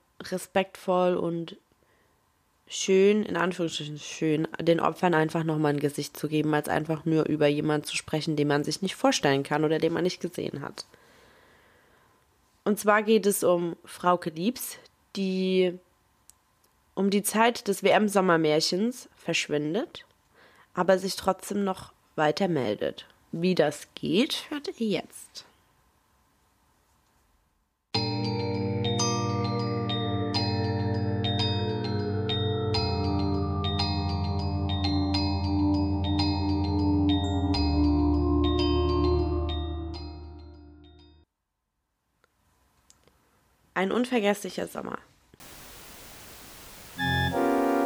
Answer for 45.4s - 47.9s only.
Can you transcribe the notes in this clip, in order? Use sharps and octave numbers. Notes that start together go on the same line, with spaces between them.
F2 C3 G#5 A6
B3 C#4 F4 G4 A#4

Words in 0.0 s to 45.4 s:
respektvoll und schön, in Anführungsstrichen schön, den Opfern einfach nochmal ein Gesicht zu geben, als einfach nur über jemanden zu sprechen, den man sich nicht vorstellen kann oder den man nicht gesehen hat. Und zwar geht es um Frauke Liebs, die um die Zeit des WM-Sommermärchens verschwindet, aber sich trotzdem noch weiter meldet. Wie das geht, hört ihr jetzt. Ein unvergesslicher Sommer.